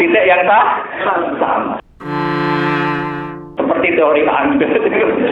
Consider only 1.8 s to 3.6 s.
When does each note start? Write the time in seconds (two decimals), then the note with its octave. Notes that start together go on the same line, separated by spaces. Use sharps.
2.03 D3 F3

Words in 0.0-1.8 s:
titik yang tak sama